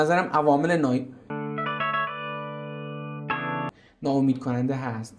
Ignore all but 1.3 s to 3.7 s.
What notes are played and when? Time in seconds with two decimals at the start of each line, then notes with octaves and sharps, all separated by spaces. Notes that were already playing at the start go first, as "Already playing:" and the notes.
Already playing: D3 A3 D4
1.58 E5
1.66 B4 D5
1.80 C#5 E5
1.93 C#5 E5
2.07 B4 D5
3.30 C#3 E3 B3 D4 A4 C#5